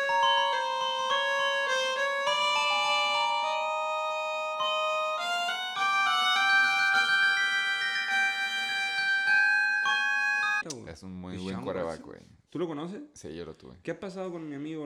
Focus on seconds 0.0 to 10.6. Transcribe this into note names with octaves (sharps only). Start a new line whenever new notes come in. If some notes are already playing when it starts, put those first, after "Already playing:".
Already playing: C#5
A#5
C6
B5
C5
C6
C6
C#5 C#6
C6
C5
C#5
D5 B5
B5
A5
G#5
A5
A#5
D#5
D#5 C6
F5
F#5
G5 D6
F#5 E6
G5
G6
F#6
F#6
G5 F6
G6
G#6
B6
B6
A#6
A6
G5
G#6
G6
G#5 G6
G#5 C#6
D#6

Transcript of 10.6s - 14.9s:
ahorita, güey. Es un muy buen quarterback, güey. ¿Tú lo conoces? Sí, yo lo tuve. ¿Qué ha pasado con mi amigo?